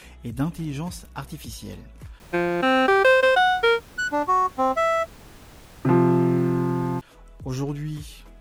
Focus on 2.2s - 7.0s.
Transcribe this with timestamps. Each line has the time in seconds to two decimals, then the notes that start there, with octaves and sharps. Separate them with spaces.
2.33 F3
2.62 C4
2.88 G4
3.04 C5
3.22 C5
3.36 F#5
3.63 A#4
3.98 F#6
4.12 D4
4.28 F#4
4.58 C4
4.77 E5
5.85 C3 F3